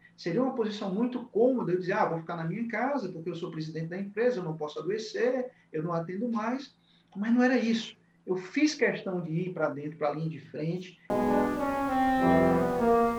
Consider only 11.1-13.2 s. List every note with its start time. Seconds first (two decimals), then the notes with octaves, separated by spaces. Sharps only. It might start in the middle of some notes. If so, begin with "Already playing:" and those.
Already playing: B1 B2 G#3
11.27 D4
11.58 C#4
11.88 C4
12.18 F2 C3 E3 G3
12.49 B3
12.79 A#3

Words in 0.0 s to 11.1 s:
Seria uma posição muito cômoda eu dizer, ah, vou ficar na minha casa, porque eu sou presidente da empresa, eu não posso adoecer, eu não atendo mais. Mas não era isso. Eu fiz questão de ir para dentro, para a linha de frente.